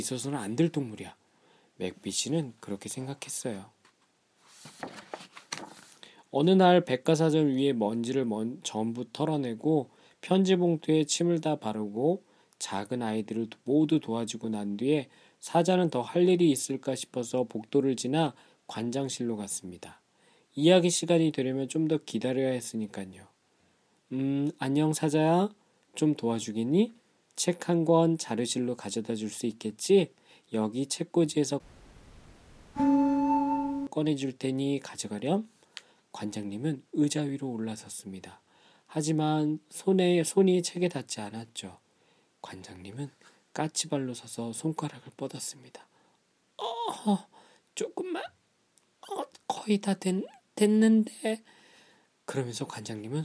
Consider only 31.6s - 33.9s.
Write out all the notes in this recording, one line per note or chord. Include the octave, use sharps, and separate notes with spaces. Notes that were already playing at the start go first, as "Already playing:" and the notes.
C#4 D4 A5